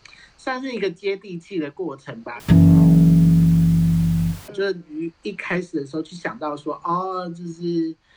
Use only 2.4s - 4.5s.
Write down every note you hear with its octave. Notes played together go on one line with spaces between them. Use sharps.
F#1 E3